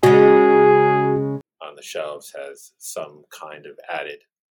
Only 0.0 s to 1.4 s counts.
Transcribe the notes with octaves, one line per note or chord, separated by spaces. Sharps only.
C#3 G#3 F#4 G#4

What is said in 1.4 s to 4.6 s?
on the shelves has some kind of added